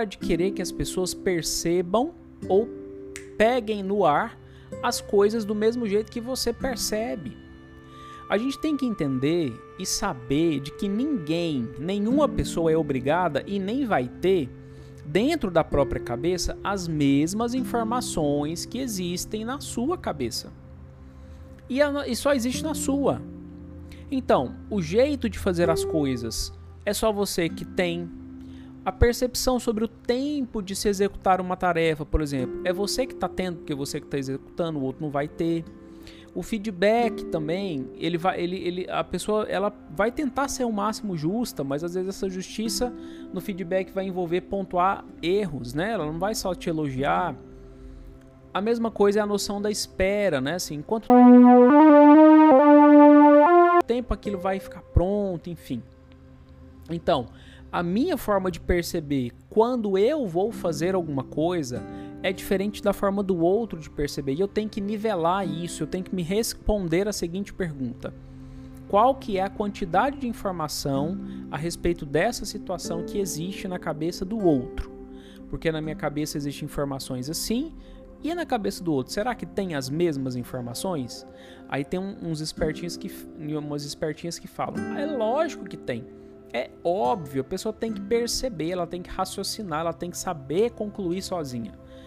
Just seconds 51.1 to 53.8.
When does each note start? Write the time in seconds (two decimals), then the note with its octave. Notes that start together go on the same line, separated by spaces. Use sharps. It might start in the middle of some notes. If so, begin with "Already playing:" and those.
Already playing: B3
51.70 D4
51.80 D#4
51.89 D4
52.15 D#4
52.51 C4
52.59 D4
53.46 F4